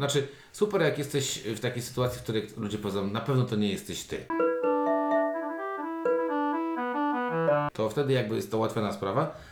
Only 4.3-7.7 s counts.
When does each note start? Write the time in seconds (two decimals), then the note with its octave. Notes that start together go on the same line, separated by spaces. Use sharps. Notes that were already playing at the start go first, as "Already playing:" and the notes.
Already playing: E4
4.40 B4
4.63 D4 B4
4.86 E5
5.11 E5
5.34 E4
5.42 D4
5.49 E4
5.58 G4
5.77 D4
5.82 E4
6.05 E4 B4
6.18 E4
6.29 D4
6.53 E4
6.77 B3
6.94 D4
7.12 B3
7.30 E3
7.48 D3 D5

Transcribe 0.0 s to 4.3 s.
Znaczy, super, jak jesteś w takiej sytuacji, w której ludzie powiedzą, na pewno to nie jesteś ty.